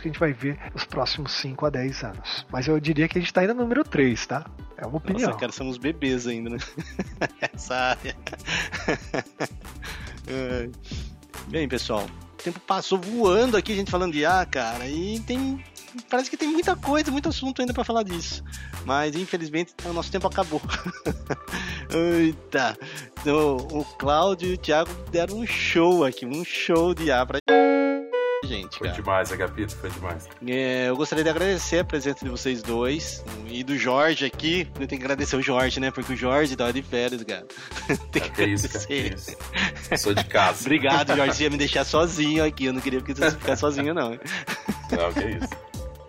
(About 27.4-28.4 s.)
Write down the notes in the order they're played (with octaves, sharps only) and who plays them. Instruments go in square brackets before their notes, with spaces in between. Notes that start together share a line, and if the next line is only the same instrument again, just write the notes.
[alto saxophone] C#4 [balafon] A#4 F#5
[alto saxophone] B4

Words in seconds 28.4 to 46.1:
gente. Foi cara. demais, Agapito, foi demais. É, eu gostaria de agradecer a presença de vocês dois e do Jorge aqui. Eu tenho que agradecer o Jorge, né? Porque o Jorge tava de férias, cara. Tem que, é, que isso, cara, que isso. Sou de casa. Obrigado, Jorge. Você ia me deixar sozinho aqui. Eu não queria que você ficar sozinho, não. Não, que isso.